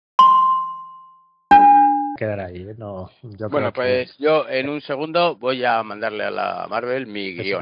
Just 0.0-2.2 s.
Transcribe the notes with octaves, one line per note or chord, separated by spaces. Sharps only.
C6
D4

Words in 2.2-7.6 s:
quedar ahí. ¿eh? No, yo Bueno, creo que- pues yo en un segundo voy a mandarle a la Marvel mi que si guion.